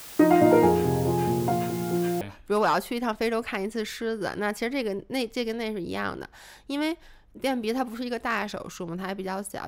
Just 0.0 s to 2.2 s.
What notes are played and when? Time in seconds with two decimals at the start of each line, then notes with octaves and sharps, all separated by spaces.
0.19 F3 D#4 D#5
0.31 F4 F5
0.41 A#2 D#4 D#5
0.51 A#4 A#5
0.62 F2 G#4 G#5
0.84 C3
1.05 F3
1.27 A#2
1.48 F3 F4 F5
1.69 F3
1.91 F3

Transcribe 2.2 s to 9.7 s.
比如我要去一趟非洲看一次狮子。那其实这个那这个那是一样的，因为垫鼻它不是一个大手术嘛，它还比较小。